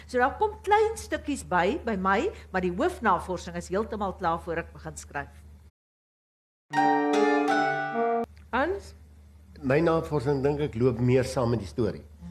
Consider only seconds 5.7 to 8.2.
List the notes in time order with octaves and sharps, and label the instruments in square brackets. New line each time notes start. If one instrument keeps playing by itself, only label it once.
[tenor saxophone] D3 [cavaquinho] G5 A#5
[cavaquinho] G#4 D5 F5
G4 E5 F#5
[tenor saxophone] A#3